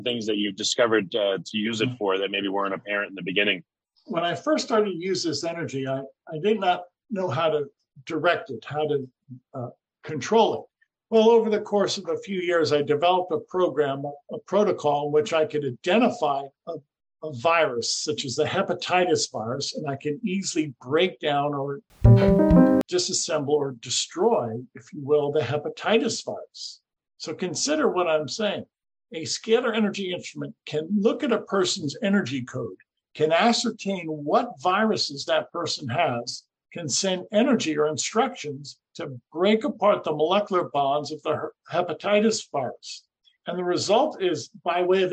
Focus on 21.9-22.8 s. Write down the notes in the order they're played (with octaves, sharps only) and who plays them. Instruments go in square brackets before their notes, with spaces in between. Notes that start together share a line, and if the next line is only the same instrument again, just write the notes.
[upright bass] A#2 [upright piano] G3
[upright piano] G3
[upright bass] F3
[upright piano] D#4
[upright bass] F3
[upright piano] C4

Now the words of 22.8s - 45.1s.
disassemble or destroy, if you will, the hepatitis virus. So consider what I'm saying. A scalar energy instrument can look at a person's energy code, can ascertain what viruses that person has, can send energy or instructions to break apart the molecular bonds of the hepatitis virus. And the result is by way of